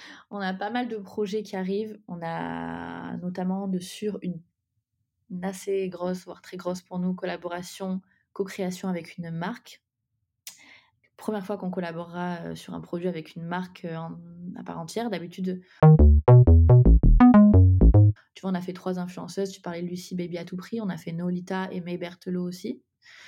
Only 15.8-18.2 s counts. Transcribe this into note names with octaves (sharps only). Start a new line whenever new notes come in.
D#3
D2
B2
E2
B2
A1
D#1
B3
G#3
F#2
A1
G#2